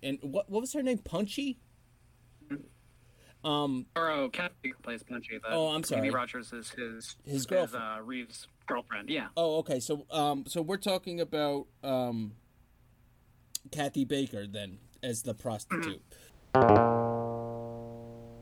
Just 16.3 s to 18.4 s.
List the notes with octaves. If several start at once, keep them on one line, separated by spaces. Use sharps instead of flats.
C3
A#2
G#2
A#2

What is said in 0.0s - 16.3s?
And what what was her name? Punchy. Or oh, Kathy plays Punchy. Oh, I'm sorry. Mimi Rogers is his His girlfriend. uh, Reeves' girlfriend. Yeah. Oh, okay. So, um, so we're talking about um, Kathy Baker then as the prostitute,